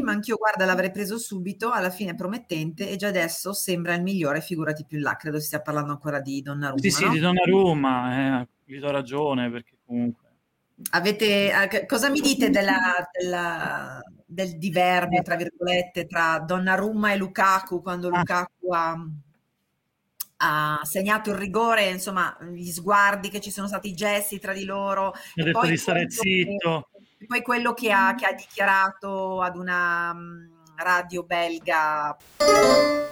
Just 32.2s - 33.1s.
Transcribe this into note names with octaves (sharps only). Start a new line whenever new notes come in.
D4
G#4
E5
C4
D4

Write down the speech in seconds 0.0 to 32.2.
ma anch'io guarda l'avrei preso subito, alla fine è promettente e già adesso sembra il migliore, figurati più là, credo stia parlando ancora di Donnarumma. Sì, sì, no? di Donnarumma, eh, gli do ragione perché comunque... Avete, eh, cosa mi dite della, della, del diverbio, tra virgolette, tra Donnarumma e Lukaku, quando ah. Lukaku ha ha segnato il rigore, insomma, gli sguardi che ci sono stati, i gesti tra di loro. Mi ha detto di stare zitto. Che, poi quello che ha, che ha, dichiarato ad una um, radio belga,